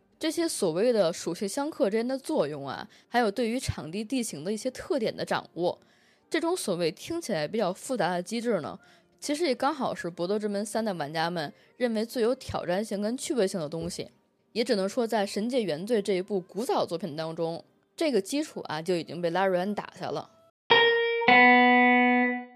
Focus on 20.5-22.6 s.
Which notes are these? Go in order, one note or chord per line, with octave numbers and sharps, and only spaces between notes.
A#4
B3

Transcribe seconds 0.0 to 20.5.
这些所谓的属性相克之间的作用啊，还有对于场地地形的一些特点的掌握，这种所谓听起来比较复杂的机制呢，其实也刚好是《博德之门三》的玩家们认为最有挑战性跟趣味性的东西。也只能说，在《神界原罪》这一部古早作品当中，这个基础啊就已经被拉瑞安打下了。